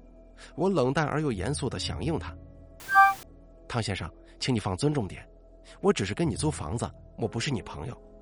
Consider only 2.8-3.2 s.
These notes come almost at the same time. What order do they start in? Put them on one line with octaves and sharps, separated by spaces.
G6 D6 G5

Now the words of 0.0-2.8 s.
我冷淡而又严肃的响应他